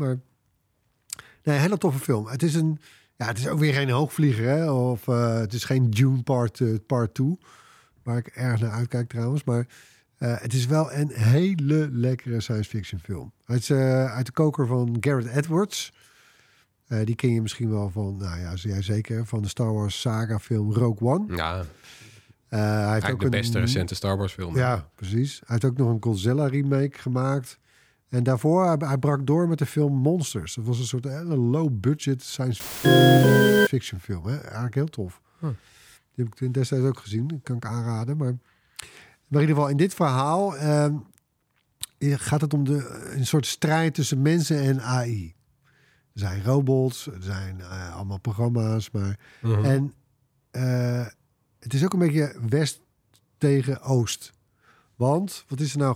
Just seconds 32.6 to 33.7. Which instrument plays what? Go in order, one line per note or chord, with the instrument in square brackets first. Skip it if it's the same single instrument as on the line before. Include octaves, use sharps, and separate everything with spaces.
[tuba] C3 [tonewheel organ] D#3 F4 G#6
[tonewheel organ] G#3 B4 G6